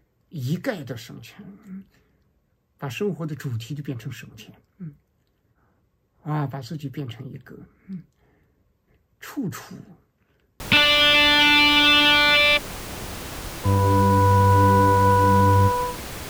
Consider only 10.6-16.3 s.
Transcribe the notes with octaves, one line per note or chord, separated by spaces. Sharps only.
D4 D5
G2 B4